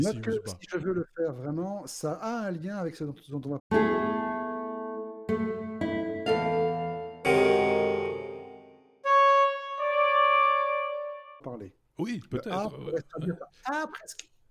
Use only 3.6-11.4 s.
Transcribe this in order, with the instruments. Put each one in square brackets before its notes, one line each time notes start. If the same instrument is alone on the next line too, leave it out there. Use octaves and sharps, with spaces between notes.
[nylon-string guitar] A3 B3 E4 G#4
A3
E4
E2 A4 F5
[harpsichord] F#2 C3 D#3 [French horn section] G#3 A4 A#4
[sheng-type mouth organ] C#5
[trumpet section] C#5 D5